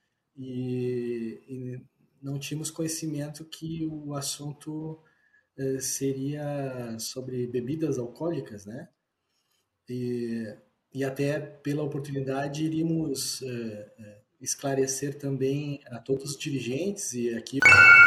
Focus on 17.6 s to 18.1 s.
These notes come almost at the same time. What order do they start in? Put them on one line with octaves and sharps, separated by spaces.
F#6 C#7 E7 F6